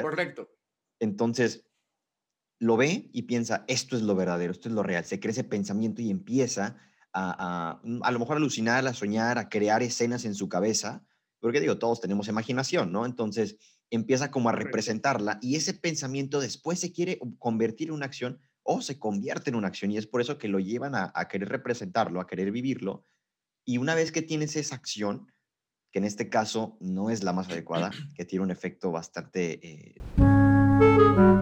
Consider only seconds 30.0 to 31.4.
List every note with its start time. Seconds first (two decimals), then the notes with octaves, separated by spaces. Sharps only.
30.18 G#2 C#3 C#4
30.81 A4
30.98 G#4
31.16 G3 F#4